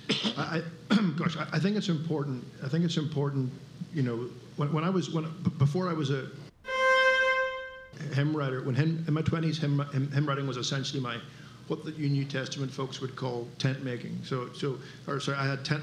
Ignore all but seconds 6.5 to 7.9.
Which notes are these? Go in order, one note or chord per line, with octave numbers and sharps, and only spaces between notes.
C5